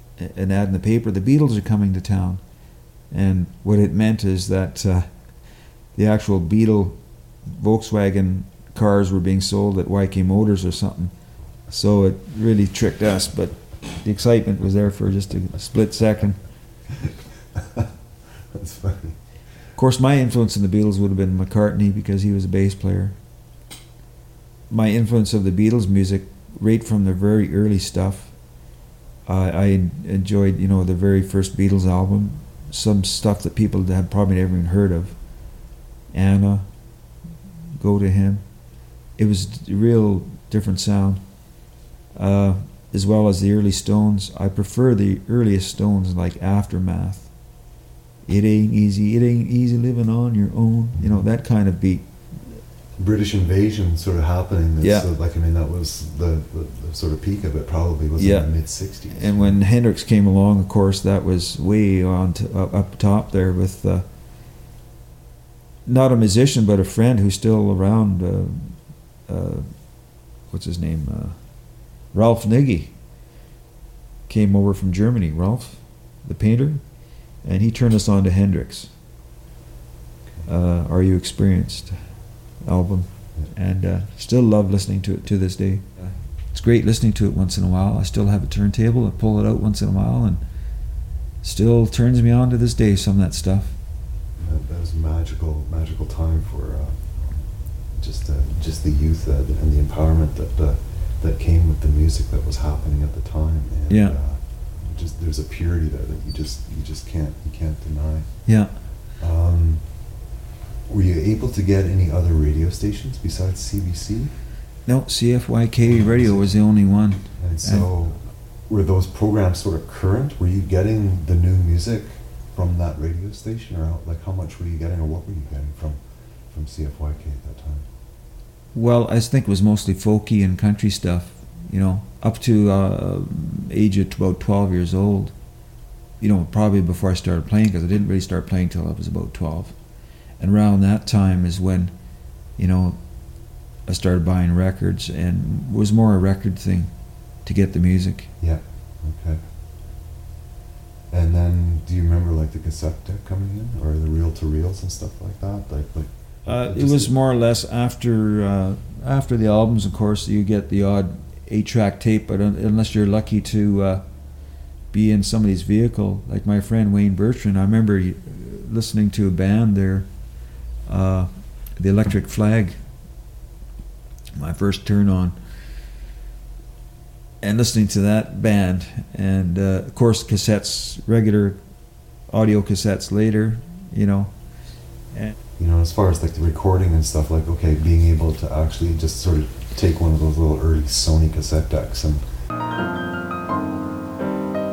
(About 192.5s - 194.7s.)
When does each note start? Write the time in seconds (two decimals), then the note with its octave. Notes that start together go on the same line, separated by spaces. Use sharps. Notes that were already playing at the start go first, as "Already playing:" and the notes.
Already playing: A#1 A#2 F3 D#4 D#6
192.60 A#5
192.71 G6
192.78 G1 F2 F3 F6
192.96 G6
193.13 F6
193.31 D#6
193.48 G1 F2 D#3 C4 C6
194.19 G2 D#3 G3 C4
194.55 D#5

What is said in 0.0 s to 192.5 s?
an ad in the paper. The Beatles are coming to town, and what it meant is that uh, the actual Beatle Volkswagen cars were being sold at YK Motors or something. So it really tricked us, but the excitement was there for just a split second. That's funny. Of course, my influence in the Beatles would have been McCartney because he was a bass player. My influence of the Beatles music right from the very early stuff. Uh, I enjoyed, you know, the very first Beatles album, some stuff that people had probably never even heard of. Anna, Go to Him. It was a real different sound. Uh, as well as the early Stones. I prefer the earliest Stones, like Aftermath. It ain't easy, it ain't easy living on your own. You know, that kind of beat British invasion sort of happening. yeah. like I mean, that was the, the, the, sort of peak of it. Probably was yeah. in the mid '60s. And when Hendrix came along, of course, that was way on to, uh, up top there with uh, not a musician but a friend who's still around. Uh, uh what's his name? Uh, Ralph Niggy. came over from Germany, Ralph, the painter, and he turned us on to Hendrix. Uh, Are You Experienced album, and uh, still love listening to it to this day. It's great listening to it once in a while. I still have a turntable. I pull it out once in a while, and still turns me on to this day. Some of that stuff. That, that was a magical, magical time for uh, just uh, just the youth uh, and the empowerment that uh, that came with the music that was happening at the time. And, Yeah. Uh, just there's a purity there that you just you just can't you can't deny. Yeah. Um, were you able to get any other radio stations besides CBC? No, CFYK radio was the only one. And so, were those programs sort of current? Were you getting the new music from that radio station, or how, like how much were you getting, or what were you getting from from CFYK at that time? Well, I think it was mostly folky and country stuff, you know, up to uh, age of about 12 years old. You know, probably before I started playing, because I didn't really start playing till I was about 12. And around that time is when, you know, I started buying records and it was more a record thing to get the music. Yeah. Okay. And then, do you remember like the cassette deck coming in, or the reel to reels and stuff like that? Like, like. Uh, it was more or less after uh, after the albums. Of course, you get the odd eight-track tape, but un- unless you're lucky to uh, be in somebody's vehicle, like my friend Wayne Bertrand, I remember listening to a band there, uh, the Electric Flag. My first turn on, and listening to that band, and uh, of course cassettes, regular audio cassettes later, you know, and you know, as far as like the recording and stuff, like okay, being able to actually just sort of take one of those little early Sony cassette decks and